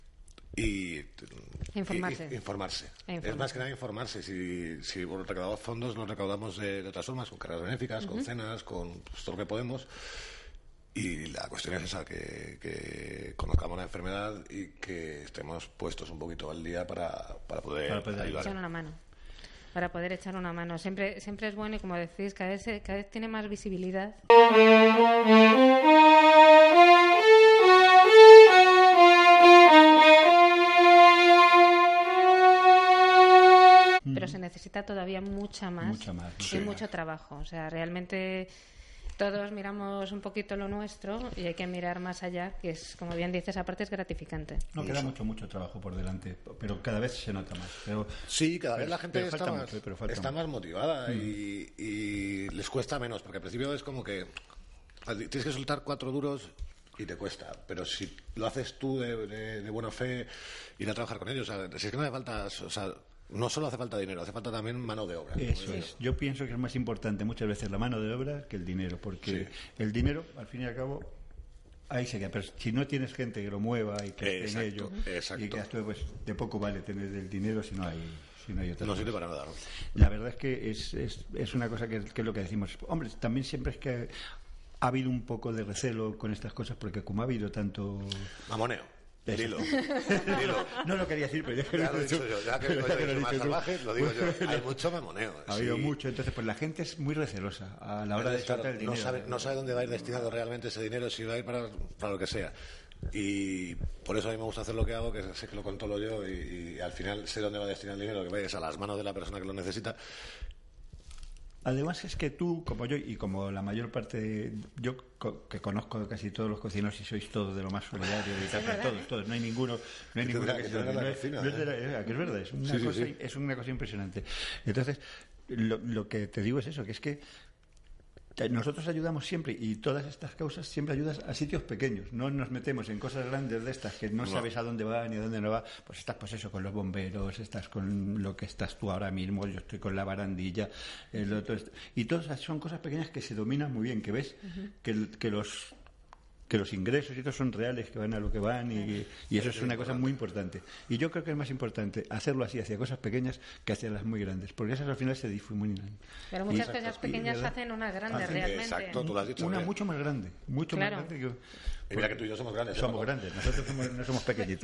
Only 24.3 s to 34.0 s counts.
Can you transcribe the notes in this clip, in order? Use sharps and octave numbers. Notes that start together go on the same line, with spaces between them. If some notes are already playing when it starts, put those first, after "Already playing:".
Already playing: A#3
A3
A#3
A3
C4
D#4
F4
A4
F#4
A4
F#4
F4
F4
D#4
D#4
F4
F#4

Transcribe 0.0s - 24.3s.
Y Informarse. y- y- informarse. E informarse. Es más que nada informarse. Si, si bueno, recaudamos fondos, los recaudamos de, de otras formas, con carreras benéficas, con cenas, con pues, todo lo que podemos. Y la cuestión es esa, que, que conozcamos la enfermedad y que estemos puestos un poquito al día para, para poder, Para poder ayudar. Echar una mano. Para poder echar una mano. Siempre, siempre es bueno y como decís, cada vez, se- cada vez tiene más visibilidad,